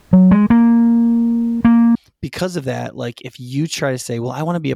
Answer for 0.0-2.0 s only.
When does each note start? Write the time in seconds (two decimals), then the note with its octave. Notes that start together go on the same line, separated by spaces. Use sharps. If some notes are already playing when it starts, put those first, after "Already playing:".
0.13 F#3
0.31 G#3
0.50 A#3
1.65 A#3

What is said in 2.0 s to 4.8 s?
because of that like if you try to say well i want to be a